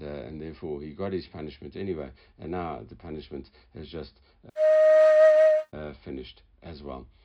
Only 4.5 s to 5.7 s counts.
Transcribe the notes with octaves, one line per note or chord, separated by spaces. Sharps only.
D#5